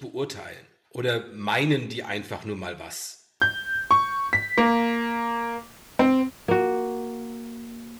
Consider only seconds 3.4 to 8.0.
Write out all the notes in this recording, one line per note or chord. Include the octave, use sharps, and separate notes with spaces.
G6
C#6
B6
A#3
C4
A#3 F#4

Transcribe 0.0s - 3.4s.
beurteilen? Oder meinen die einfach nur mal was?